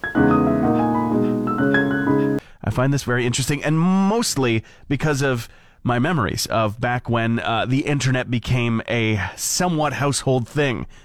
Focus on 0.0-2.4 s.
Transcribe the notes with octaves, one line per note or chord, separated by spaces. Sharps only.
G#6
E2 C#3 G#3 B3 D#4 F#6
D#6
E5
A#2 A#3 D#4 F#5
G#5
B5
B2 G#3 D#4
E6
C#3 G#3 C#4 F#6
G#6
F#6
C#3 G#3 D#4 B5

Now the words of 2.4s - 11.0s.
I find this very interesting and mostly because of my memories of back when uh, the internet became a somewhat household thing.